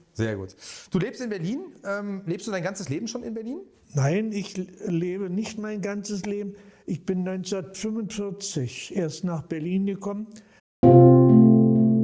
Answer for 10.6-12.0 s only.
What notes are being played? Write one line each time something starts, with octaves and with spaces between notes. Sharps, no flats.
C3 C4 F4
A3
A3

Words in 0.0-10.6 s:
Sehr gut. Du lebst in Berlin. Ähm, lebst du dein ganzes Leben schon in Berlin? Nein, ich lebe nicht mein ganzes Leben. Ich bin 1945 erst nach Berlin gekommen.